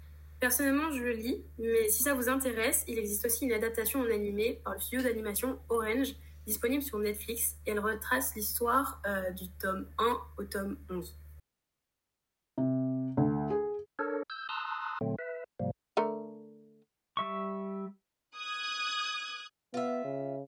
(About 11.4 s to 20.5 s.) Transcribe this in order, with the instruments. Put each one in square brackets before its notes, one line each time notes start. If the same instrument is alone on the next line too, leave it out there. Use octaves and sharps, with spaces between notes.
[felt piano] C3
D2
G#4
[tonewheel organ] D4 A4 A#4 C#5
E6 G6
A5 A#5 C6 D#6 E6 F#6
A#2 D3 F#3 A3 C4
B4 E5
G#2 C3 F3 G3 A#3
[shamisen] D3 A3 A#4
[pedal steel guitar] G3 E5 C#6
[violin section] D#6 F#6 G#6
[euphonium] B3 [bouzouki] F4 E5
[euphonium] C#3